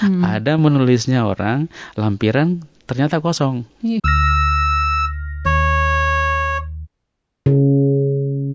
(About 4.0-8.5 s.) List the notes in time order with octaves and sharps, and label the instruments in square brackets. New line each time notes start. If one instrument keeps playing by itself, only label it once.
[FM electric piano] D2 F6 A#6 [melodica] E6
[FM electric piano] D#2 [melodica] C#5
[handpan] C#3